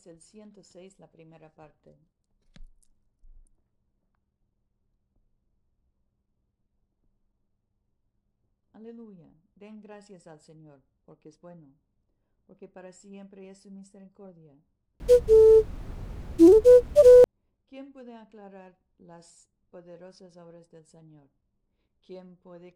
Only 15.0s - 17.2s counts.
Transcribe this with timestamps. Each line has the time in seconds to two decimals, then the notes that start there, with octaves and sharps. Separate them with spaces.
15.09 B4
15.29 A4
16.39 E4
16.48 F#4
16.52 A4
16.65 B4
16.96 D5
17.04 B4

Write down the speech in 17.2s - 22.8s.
¿Quién puede aclarar las poderosas obras del Señor? ¿Quién puede